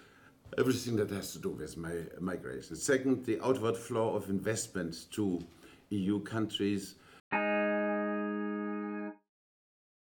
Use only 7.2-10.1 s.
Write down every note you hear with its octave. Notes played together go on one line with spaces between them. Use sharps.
G#3 D#4 G#5